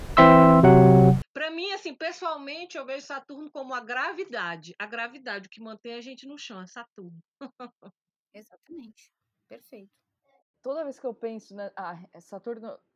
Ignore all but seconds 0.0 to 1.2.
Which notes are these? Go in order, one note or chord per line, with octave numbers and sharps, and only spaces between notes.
E3 C4 E5 C6 E6
C3 F#3 F#5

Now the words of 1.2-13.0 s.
Para mim, assim, pessoalmente, eu vejo Saturno como a gravidade, a gravidade que mantém a gente no chão, é Saturno. Exatamente. Perfeito. Toda vez que eu penso, né, ah, Saturno